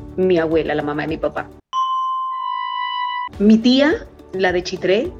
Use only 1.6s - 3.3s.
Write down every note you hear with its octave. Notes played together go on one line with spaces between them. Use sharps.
C6
B5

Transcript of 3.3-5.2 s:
Mi tía, la de Chitré,